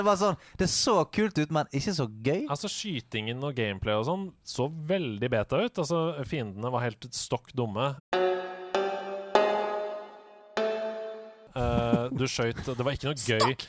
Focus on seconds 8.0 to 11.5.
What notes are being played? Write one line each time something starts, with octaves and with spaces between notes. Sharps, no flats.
F#3
G3
G#3
A3